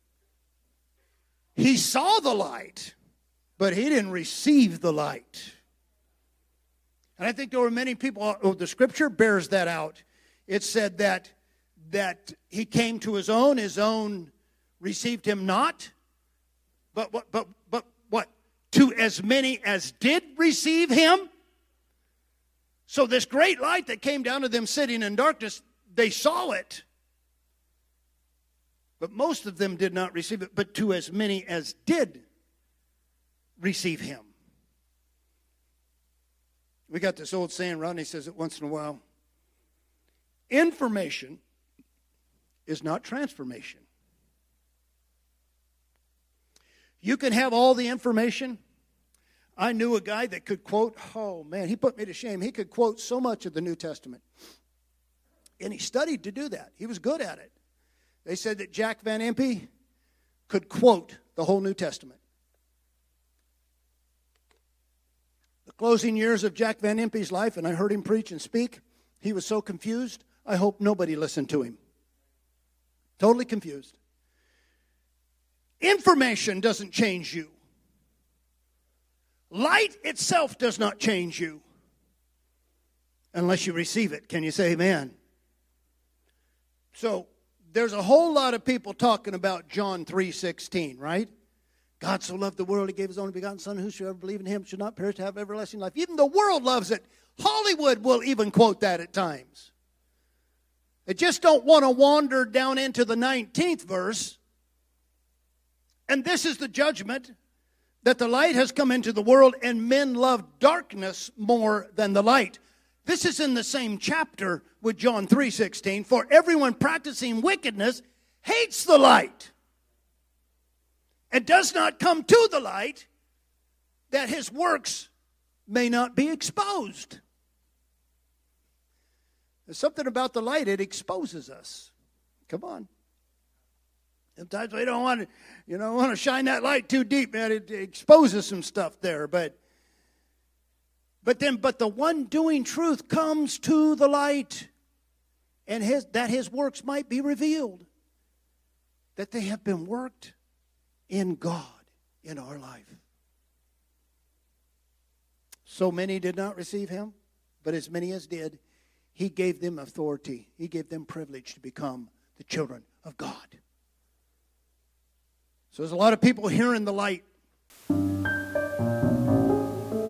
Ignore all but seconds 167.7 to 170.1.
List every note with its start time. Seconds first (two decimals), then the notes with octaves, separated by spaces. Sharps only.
167.90 G2
168.25 G6
168.55 D5
168.79 A#2
169.03 B1
169.28 A1
169.49 G#4
169.92 A3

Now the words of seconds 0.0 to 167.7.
He saw the light, but he didn't receive the light. And I think there were many people, oh, the scripture bears that out. It said that, that he came to his own, his own received him not. But, but, but, but what? To as many as did receive him. So, this great light that came down to them sitting in darkness, they saw it. But most of them did not receive it. But to as many as did receive him. We got this old saying, Rodney says it once in a while. Information is not transformation. You can have all the information. I knew a guy that could quote, oh man, he put me to shame. He could quote so much of the New Testament. And he studied to do that. He was good at it. They said that Jack Van Impe could quote the whole New Testament. Closing years of Jack Van Impe's life, and I heard him preach and speak. He was so confused, I hope nobody listened to him. Totally confused. Information doesn't change you. Light itself does not change you unless you receive it. Can you say amen? So, there's a whole lot of people talking about John 3:16, right? God so loved the world, he gave his only begotten Son, whosoever believe in him should not perish to have everlasting life. Even the world loves it. Hollywood will even quote that at times. They just don't want to wander down into the 19th verse. And this is the judgment that the light has come into the world and men love darkness more than the light. This is in the same chapter with John 3:16 for everyone practicing wickedness hates the light and does not come to the light, that his works may not be exposed. There's something about the light, it exposes us. Come on. Sometimes we don't want to, you know, want to shine that light too deep, man. It, exposes some stuff there, but but then but the one doing truth comes to the light and his that his works might be revealed that they have been worked in God in our life. So many did not receive him, but as many as did, he gave them authority. He gave them privilege to become the children of God. So there's a lot of people hearing the light,